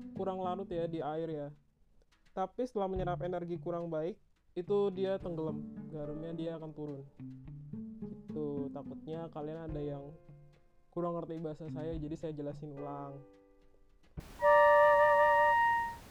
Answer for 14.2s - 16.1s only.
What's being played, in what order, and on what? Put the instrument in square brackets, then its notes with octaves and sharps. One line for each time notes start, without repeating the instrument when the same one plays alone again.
[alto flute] D5 [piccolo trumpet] A#5